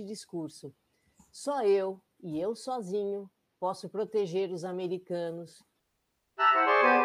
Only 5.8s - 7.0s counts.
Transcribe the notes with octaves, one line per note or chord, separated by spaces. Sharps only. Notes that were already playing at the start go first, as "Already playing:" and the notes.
G4 E5 A5 A#5 E6 F#6
E4 C5 F#5
G#4 C5 D5 C6 C#6
B3 G4 C5 D5 G#5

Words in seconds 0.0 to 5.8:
discurso: só eu e eu sozinho posso proteger os americanos